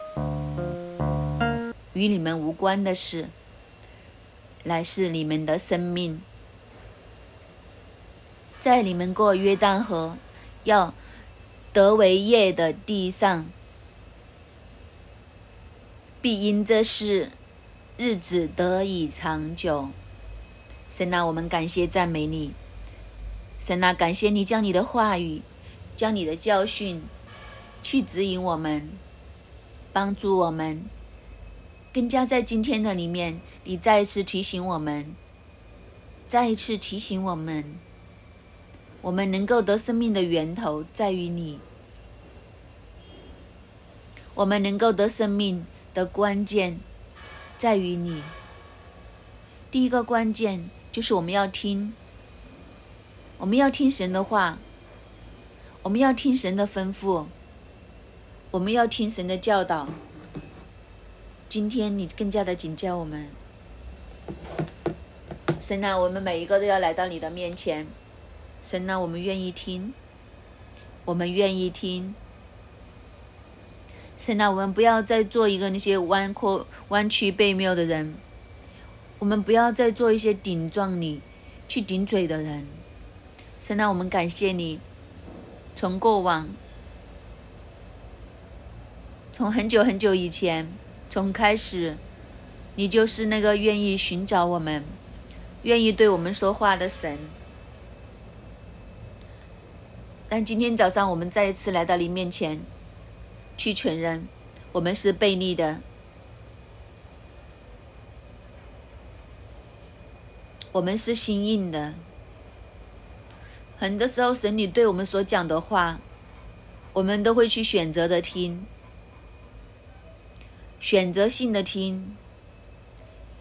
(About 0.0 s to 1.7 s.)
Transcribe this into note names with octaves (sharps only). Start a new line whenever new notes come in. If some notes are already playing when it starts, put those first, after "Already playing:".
Already playing: D#5
D2
F3
D2
A#3 F5